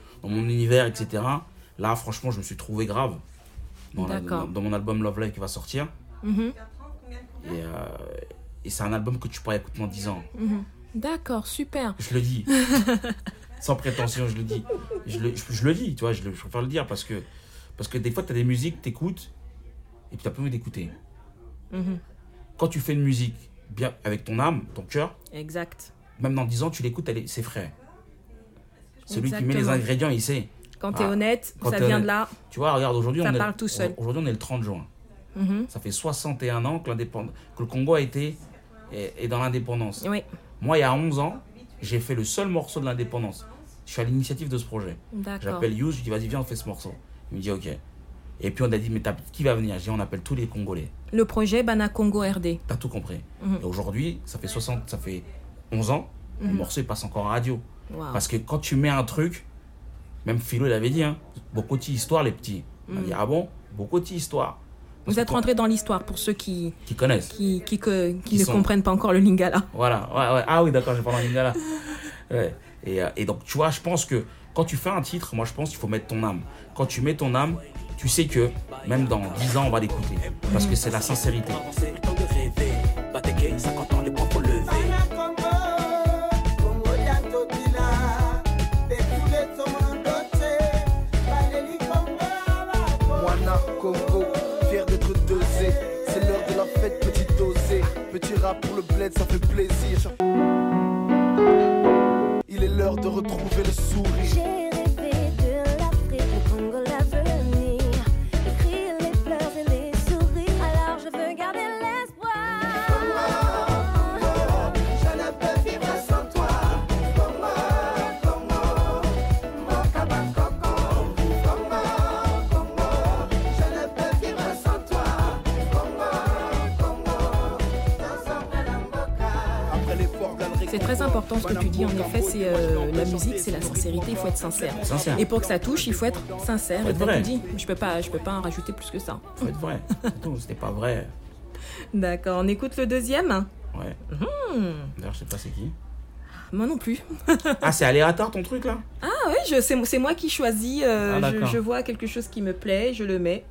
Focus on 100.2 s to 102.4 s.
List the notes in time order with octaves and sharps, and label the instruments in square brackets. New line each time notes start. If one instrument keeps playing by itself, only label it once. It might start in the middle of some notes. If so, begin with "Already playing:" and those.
Already playing: [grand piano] F#3 [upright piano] F#4
[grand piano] B3 D4
F#3
B3 D4
[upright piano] G#4
[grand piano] G#3 [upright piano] F#4
[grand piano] B3 D4 F4 B4 [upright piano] F#4
[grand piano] G#3